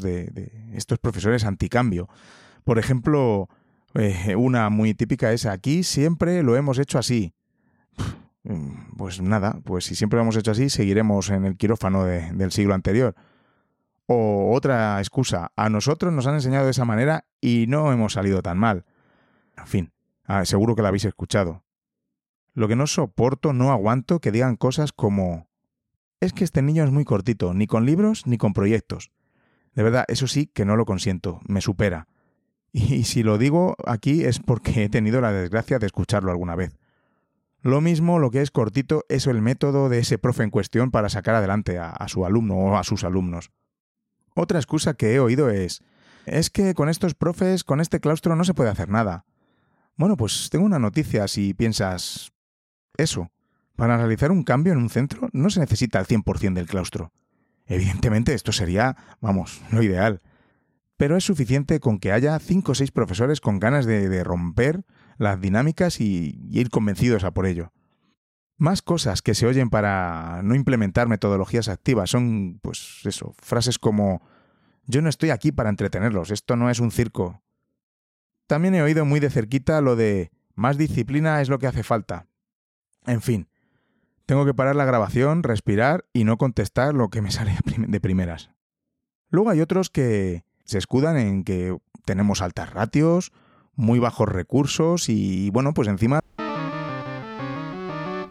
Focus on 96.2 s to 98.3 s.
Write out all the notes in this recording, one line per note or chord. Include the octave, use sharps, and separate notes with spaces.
A3 D#4
D4
D#3 C#4
D#3 D4
C3
C3
A3
C3 C#4
D#3
F#3
D#3 D4
F#3